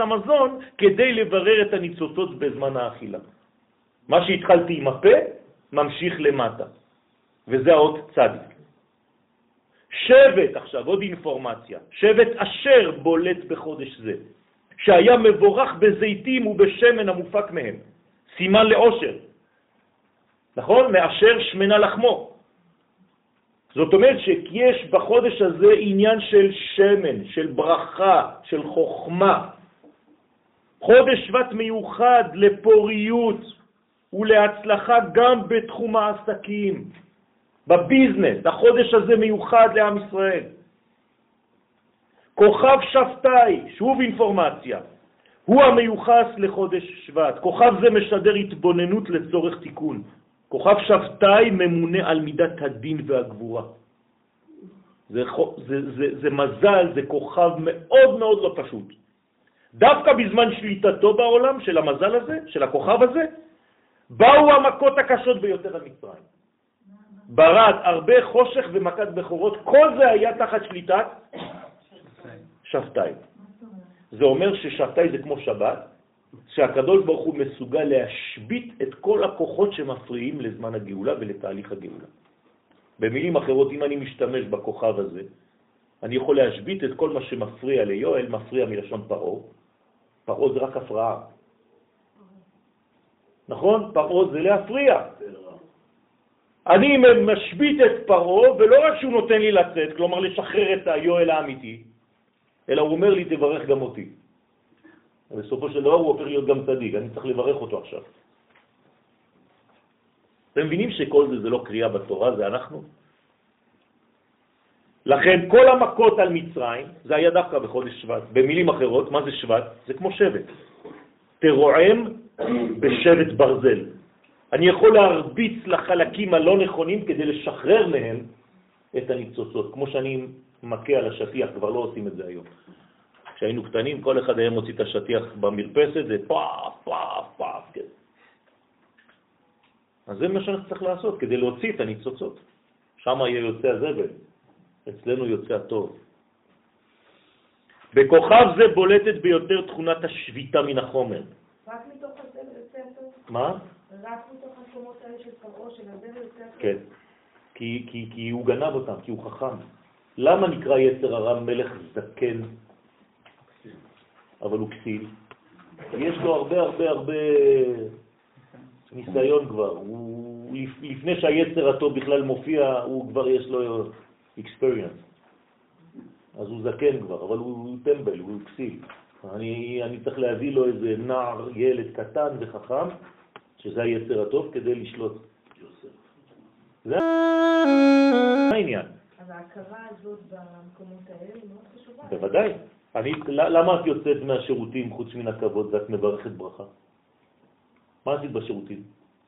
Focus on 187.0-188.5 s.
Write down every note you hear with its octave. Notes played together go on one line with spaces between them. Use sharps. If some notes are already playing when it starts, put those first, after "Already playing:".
Already playing: E4
C#4
B3
C#4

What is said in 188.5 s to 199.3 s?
העניין. ההכרה הזאת במקומות האלה היא מאוד חשובה. בוודאי. אני, למה את יוצאת מהשירותים חוץ מן הכבוד ואת מברכת ברכה? מה עשית בשירותים?